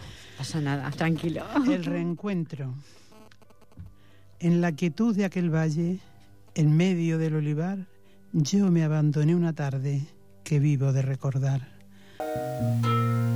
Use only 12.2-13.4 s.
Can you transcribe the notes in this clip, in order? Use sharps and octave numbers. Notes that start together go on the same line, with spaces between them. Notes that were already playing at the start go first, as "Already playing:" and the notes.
Already playing: D#4 A#4 D#5 F#5
C3
A#2
C4 F4 A#4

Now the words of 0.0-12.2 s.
pasa nada, tranquilo. el reencuentro. En la quietud de aquel valle, en medio del olivar, yo me abandoné una tarde que vivo de recordar.